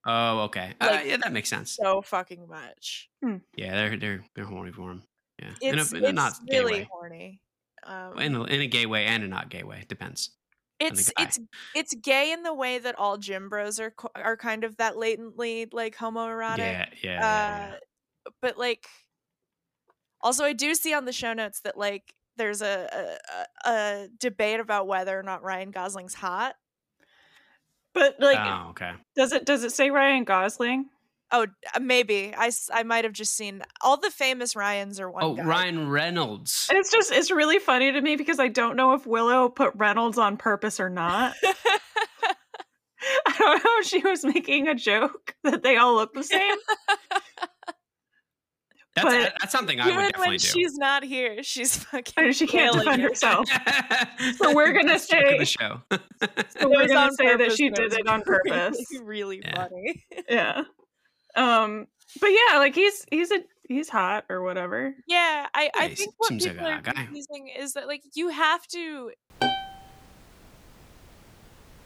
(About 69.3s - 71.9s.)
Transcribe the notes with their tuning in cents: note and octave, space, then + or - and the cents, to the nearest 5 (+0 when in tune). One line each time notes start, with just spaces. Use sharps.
G5 -20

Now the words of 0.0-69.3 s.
Oh okay. Uh, yeah that makes sense. so fucking much. yeah they're they're they're horny for him. Yeah. It's, in a, in a it's not really way. horny. Um, in a, in a gay way and a not gay way. Depends it's it's it's gay in the way that all gym bros are are kind of that latently like homoerotic. yeah yeah, yeah, yeah. Uh, but like, also I do see on the show notes that like there's a a, a debate about whether or not Ryan Gosling's hot. But like, oh okay does it does it say Ryan Gosling? Oh, uh, maybe I might have just seen all the famous Ryans are one. oh guy. ryan reynolds And it's just it's really funny to me because I don't know if Willow put Reynolds on purpose or not. I don't know if she was making a joke that they all look the same. that's but- that's something i Even would when definitely do she's not here, she's fucking. She can't nailing defend it. herself. So we're gonna Let's say- the show So we're gonna on say that she did it on purpose. Really, really Yeah. funny. yeah. Um but yeah, like he's he's a he's hot or whatever. Yeah, I, I Yeah, he think what seems like people a are hot guy. confusing is that like you have to